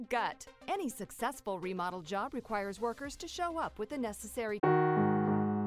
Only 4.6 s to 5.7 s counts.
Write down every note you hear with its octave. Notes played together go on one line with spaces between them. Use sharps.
D#3 F#4
G#2
G#2